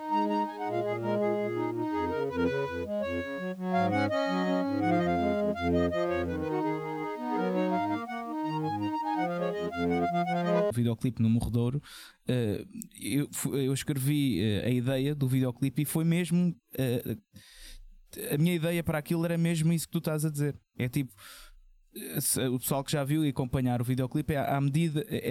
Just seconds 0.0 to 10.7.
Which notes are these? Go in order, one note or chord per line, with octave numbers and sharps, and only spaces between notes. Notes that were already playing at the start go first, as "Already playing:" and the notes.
Already playing: D#4
G#3 A#5
D#4 A#5
G#3 G#5
F#5
A#2
F5
A#2 G#4
G#3 A#4
A#2 G#4
A#2
D#4
D#4
F2 G#4
C#3 A#4
F2 B4
A#4
C#3 B4
F2
G#3
F2 C#5
C#3
F#3
F#3
G#2 F5
C#4 F#5
C#4 D#5
F#3
C#4
G#2
F3 F#5
F5
F2 D#5
F5
G#3
F2
F2 F5
F3 D#5
F3 D#5
F2 C#5
D#3 B4
B4
D#4
F#4
D#3 G#4
D#4
D#4
B3
G#4
F#3 A#4
D#4 C#5
G#2 F5
A#3 F5
A#3 F#5
D#4
D#3 A#5
G#2 G#5
D#4 A#5
A#5
D#4
G#5
F3 F#5
F5
G#3
C#5
F2 D#5
F2 F5
F3 F#5
F5
F3
F5
F3 F#5
F5
G#3 D#5
B4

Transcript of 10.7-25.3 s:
videoclipe no Morredouro, eu, eu, escrevi a ideia do videoclipe e foi mesmo. a minha ideia para aquilo era mesmo isso que tu estás a dizer. É tipo. O pessoal que já viu e acompanhar o videoclipe é à medida. É,